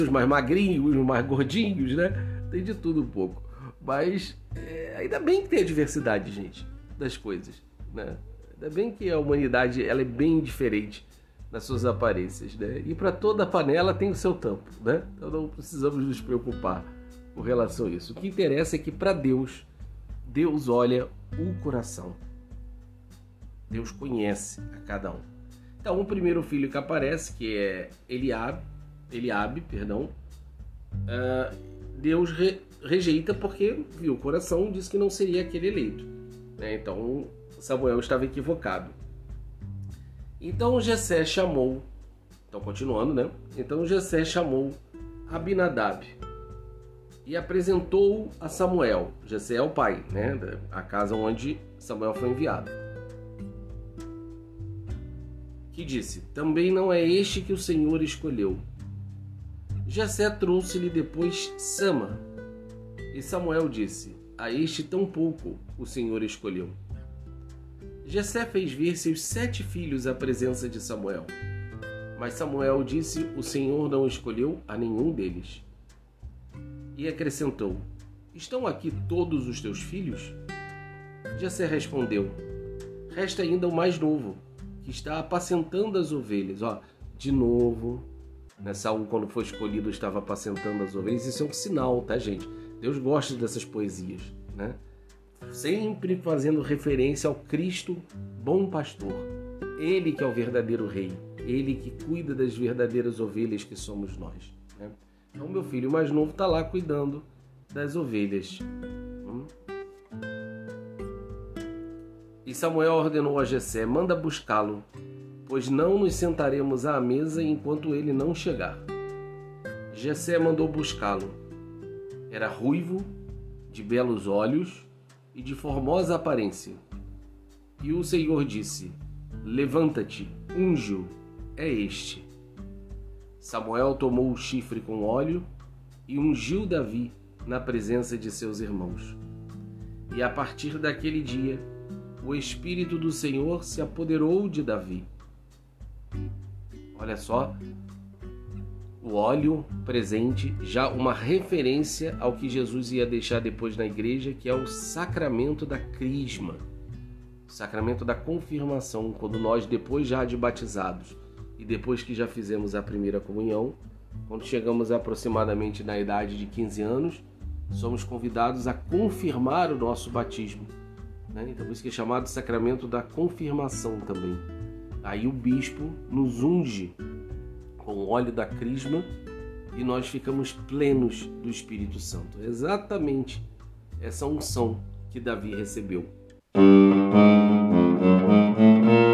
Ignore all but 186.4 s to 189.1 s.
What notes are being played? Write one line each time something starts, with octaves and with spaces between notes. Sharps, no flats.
G2
G#2
F2
F#2
G#2
A2
A#2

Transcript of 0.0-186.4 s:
seus mais magrinhos, os mais gordinhos, né? Tem de tudo um pouco. Mas é, ainda bem que tem a diversidade, gente, das coisas, né? Ainda bem que a humanidade ela é bem diferente nas suas aparências, né? E para toda panela tem o seu tampo, né? Então não precisamos nos preocupar com relação a isso. O que interessa é que para Deus Deus olha o coração. Deus conhece a cada um. Então, o primeiro filho que aparece, que é Eliab, Eliabe, perdão, uh, Deus re, rejeita porque viu o coração, disse que não seria aquele eleito. Né? Então, Samuel estava equivocado. Então, Jessé chamou, então continuando, né? Então, Jessé chamou Abinadab, e apresentou a Samuel. Jessé é o pai, né? A casa onde Samuel foi enviado. Que disse: Também não é este que o Senhor escolheu. Jessé trouxe-lhe depois Sama. E Samuel disse: A este tão pouco o Senhor escolheu. Jessé fez vir seus sete filhos à presença de Samuel. Mas Samuel disse: O Senhor não escolheu a nenhum deles e acrescentou: Estão aqui todos os teus filhos? Jessé respondeu: Resta ainda o mais novo, que está apacentando as ovelhas. Ó, de novo, né, Saul, quando foi escolhido, estava apacentando as ovelhas. Isso é um sinal, tá, gente? Deus gosta dessas poesias, né? Sempre fazendo referência ao Cristo, bom pastor. Ele que é o verdadeiro rei, ele que cuida das verdadeiras ovelhas que somos nós. Então, meu filho mais novo está lá cuidando das ovelhas. Hum? E Samuel ordenou a Jessé: manda buscá-lo, pois não nos sentaremos à mesa enquanto ele não chegar. Jessé mandou buscá-lo. Era ruivo, de belos olhos e de formosa aparência. E o Senhor disse: Levanta-te, unge-o, é este. Samuel tomou o chifre com óleo e ungiu Davi na presença de seus irmãos. E a partir daquele dia, o Espírito do Senhor se apoderou de Davi. Olha só, o óleo presente, já uma referência ao que Jesus ia deixar depois na igreja, que é o sacramento da crisma, o sacramento da confirmação, quando nós, depois já de batizados, e depois que já fizemos a primeira comunhão, quando chegamos aproximadamente na idade de 15 anos, somos convidados a confirmar o nosso batismo. Né? Então, por isso que é chamado sacramento da confirmação também. Aí o bispo nos unge com o óleo da crisma e nós ficamos plenos do Espírito Santo. É exatamente essa unção que Davi recebeu